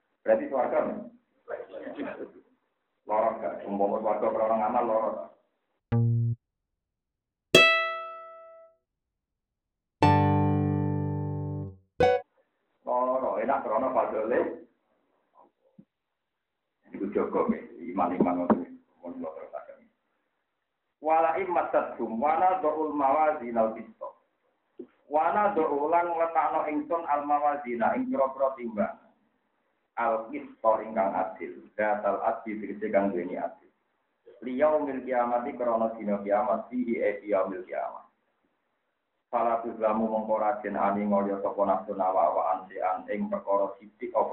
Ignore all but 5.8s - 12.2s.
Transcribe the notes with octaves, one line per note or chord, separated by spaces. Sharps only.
A#2
E5
G2 D3 A5
B4 C#5 F#5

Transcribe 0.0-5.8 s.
Berarti swarga nih. Lorot gak? Umpama swarga krana ngamal lorot.